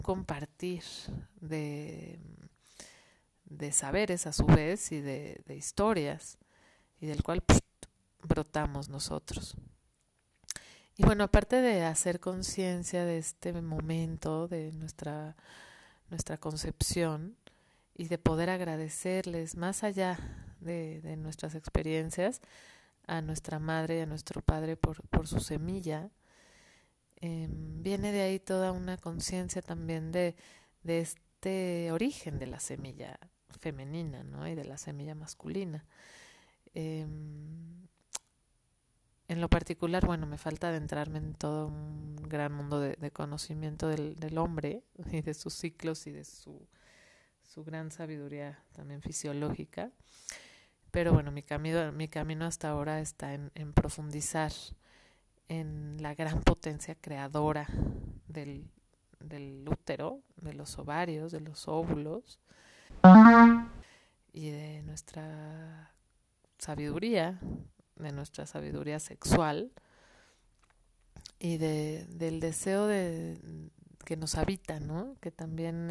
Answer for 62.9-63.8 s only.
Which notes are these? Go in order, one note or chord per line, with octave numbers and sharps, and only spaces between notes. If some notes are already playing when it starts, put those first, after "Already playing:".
F#3
A3
A#3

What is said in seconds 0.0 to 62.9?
compartir de, de saberes a su vez y de, de historias y del cual brotamos nosotros. Y bueno, aparte de hacer conciencia de este momento, de nuestra, nuestra concepción, y de poder agradecerles más allá de, de nuestras experiencias a nuestra madre y a nuestro padre por, por su semilla, eh, viene de ahí toda una conciencia también de, de este origen de la semilla femenina ¿no? y de la semilla masculina. Eh, en lo particular, bueno, me falta adentrarme en todo un gran mundo de, conocimiento del, del, hombre y de sus ciclos y de su, su gran sabiduría también fisiológica. Pero bueno, mi camino, mi camino hasta ahora está en, en profundizar en la gran potencia creadora del, del útero, de los ovarios, de los óvulos